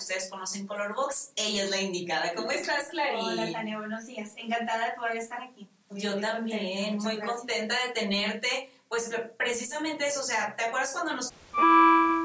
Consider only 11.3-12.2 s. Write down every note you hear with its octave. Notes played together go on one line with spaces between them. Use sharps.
E4 D6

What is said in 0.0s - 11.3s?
Ustedes conocen Color Box, ella es la indicada. ¿Cómo estás, Clary? Hola, Tania, buenos días. Encantada de poder estar aquí. Yo también, muy contenta de tenerte pues precisamente eso, o sea, ¿te acuerdas cuando nos